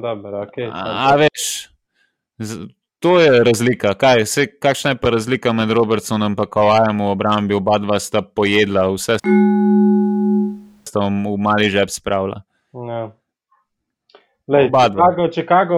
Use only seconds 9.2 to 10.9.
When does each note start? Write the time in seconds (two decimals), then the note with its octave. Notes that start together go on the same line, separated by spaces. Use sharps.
9.24 G#3 F#4